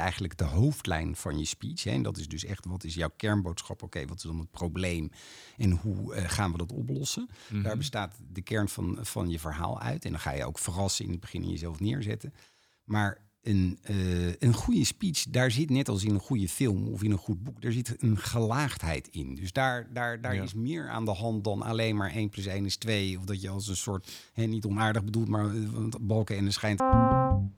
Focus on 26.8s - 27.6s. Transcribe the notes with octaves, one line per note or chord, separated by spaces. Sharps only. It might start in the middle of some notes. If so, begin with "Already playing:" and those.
Already playing: C4
A#2
C3
G2